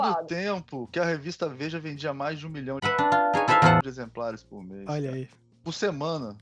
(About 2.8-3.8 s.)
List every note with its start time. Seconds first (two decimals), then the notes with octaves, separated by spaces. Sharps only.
2.82 B4 E5 F#5 B5
2.98 D4
3.12 F4
3.33 D#4 G#4 C#5 G#5
3.48 E4 A4 B4 C5 E5 F5
3.62 E2 A2 F4 A4 C5 F#5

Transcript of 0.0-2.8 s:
magoado. tempo que a revista Veja vendia mais de um milhão